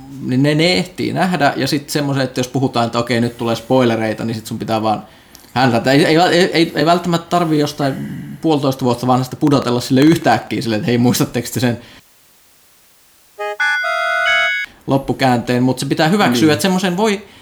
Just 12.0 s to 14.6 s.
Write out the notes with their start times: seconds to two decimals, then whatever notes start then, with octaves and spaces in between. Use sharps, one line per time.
13.40 G#4 D#5
13.60 G#5 A5 D6 F#6 C7
13.84 E5 F5 D#6
14.26 G#6 C#7 F#7